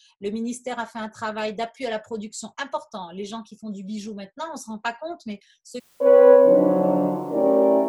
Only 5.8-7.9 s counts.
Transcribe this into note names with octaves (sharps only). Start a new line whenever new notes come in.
C4 B4 C#5
D3 F3 F#3 D4 D#4
A3 C#4 E4 G4 A#4 D5